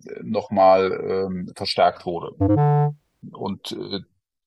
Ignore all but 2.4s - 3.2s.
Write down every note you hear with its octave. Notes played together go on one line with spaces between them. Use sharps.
G2
G#2
D3